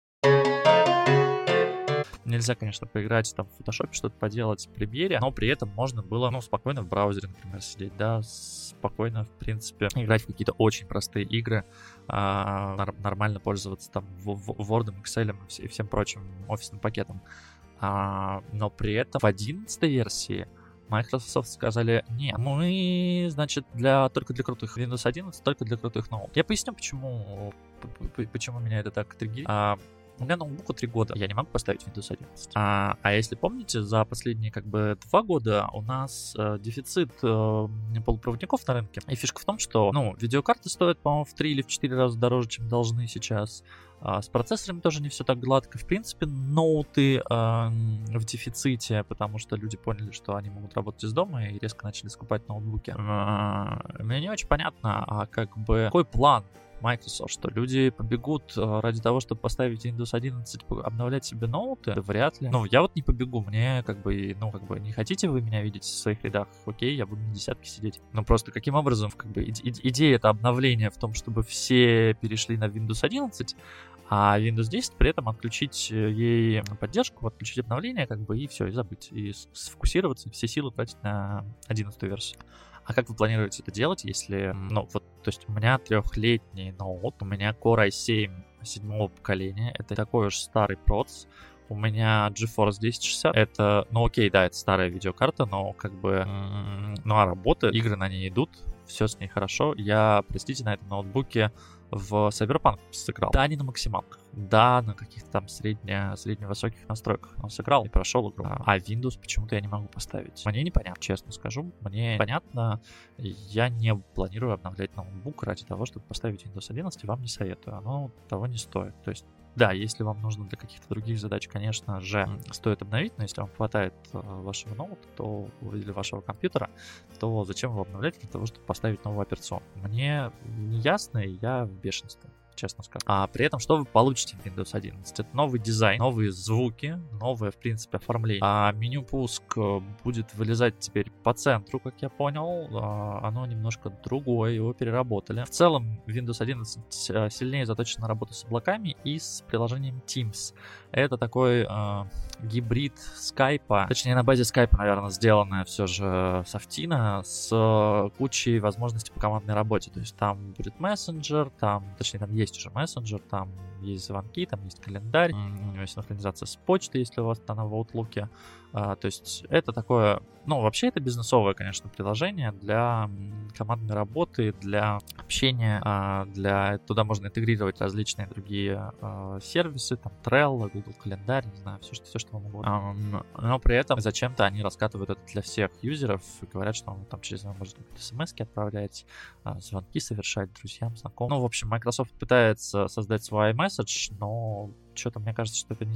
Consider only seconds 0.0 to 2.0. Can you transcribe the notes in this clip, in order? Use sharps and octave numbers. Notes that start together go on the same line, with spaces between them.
C#3 C#4
C#4
F3 A3 D#4
F4
C#3 F#4
F3 A3
D3